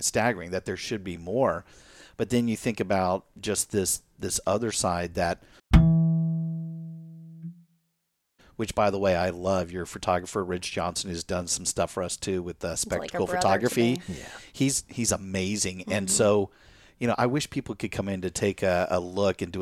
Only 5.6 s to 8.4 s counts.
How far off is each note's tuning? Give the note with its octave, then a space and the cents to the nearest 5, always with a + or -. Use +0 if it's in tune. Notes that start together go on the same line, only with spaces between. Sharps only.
E3 -20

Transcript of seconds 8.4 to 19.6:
Which, by the way, I love. Your photographer, Rich Johnson, has done some stuff for us too with uh, spectacle brother to photography me. he's he's amazing and so you know i wish people could come in to take a, a look and do